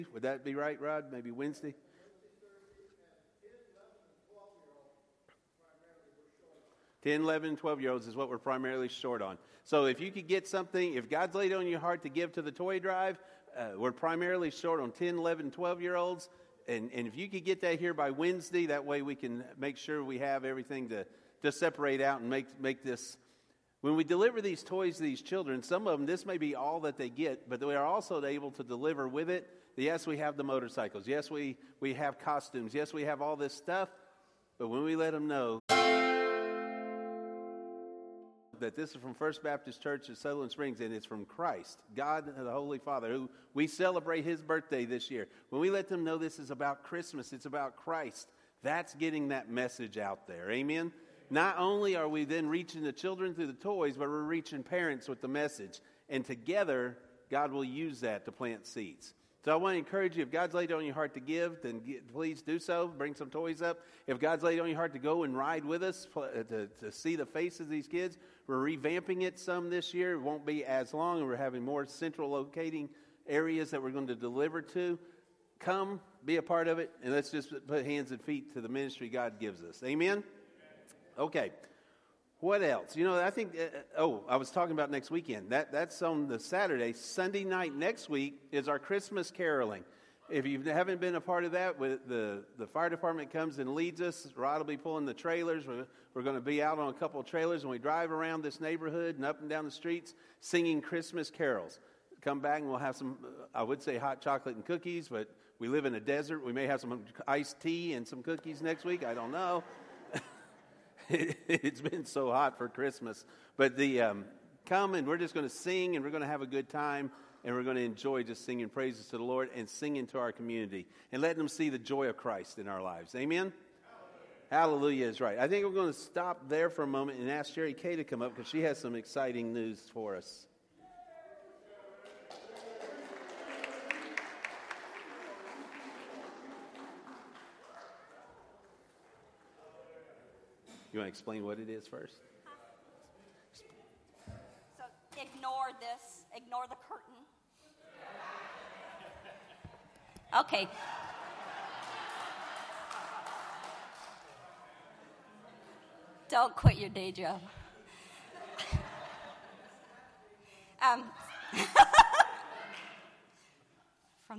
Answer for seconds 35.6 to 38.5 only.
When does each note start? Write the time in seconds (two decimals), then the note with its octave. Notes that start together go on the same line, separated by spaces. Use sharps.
35.69 A3 C4 F4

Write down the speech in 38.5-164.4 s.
that this is from First Baptist Church of Sutherland Springs and it's from Christ, God the Holy Father, who we celebrate his birthday this year, when we let them know this is about Christmas, it's about Christ, that's getting that message out there. Amen? Not only are we then reaching the children through the toys, but we're reaching parents with the message. And together, God will use that to plant seeds. So I want to encourage you, if God's laid it on your heart to give, then get, please do so. Bring some toys up. If God's laid it on your heart to go and ride with us uh, to, to see the faces of these kids, we're revamping it some this year. It won't be as long, and we're having more central locating areas that we're going to deliver to come, be a part of it, and let's just put hands and feet to the ministry God gives us. Amen? Okay. What else? You know, I think, uh, oh, I was talking about next weekend. That, that's on the Saturday. Sunday night next week is our Christmas caroling. If you haven't been a part of that, the, the fire department comes and leads us. Rod will be pulling the trailers. We're, we're going to be out on a couple of trailers, and we drive around this neighborhood and up and down the streets singing Christmas carols. Come back, and we'll have some, I would say hot chocolate and cookies, but we live in a desert. We may have some iced tea and some cookies next week. I don't know. it's been so hot for Christmas. But the um, come and we're just going to sing and we're going to have a good time and we're going to enjoy just singing praises to the Lord and singing to our community and letting them see the joy of Christ in our lives. Amen. Hallelujah is right. I think we're going to stop there for a moment and ask Sherry Kay to come up because she has some exciting news for us. You want to explain what it is first? So ignore this, ignore the curtain. Okay. Don't quit your day job. Um, from